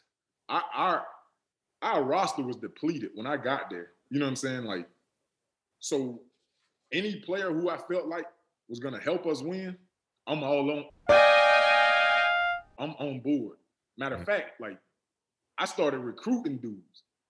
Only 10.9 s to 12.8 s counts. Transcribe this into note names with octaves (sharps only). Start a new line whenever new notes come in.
D5 D#5 F5 G5 G#5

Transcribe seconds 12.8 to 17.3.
I'm on board. Matter of fact, like I started recruiting dudes.